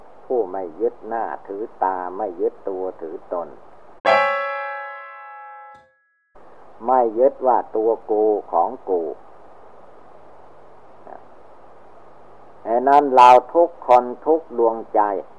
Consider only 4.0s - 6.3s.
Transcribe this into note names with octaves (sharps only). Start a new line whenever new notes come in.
C5 C#5 E5 G5 G#5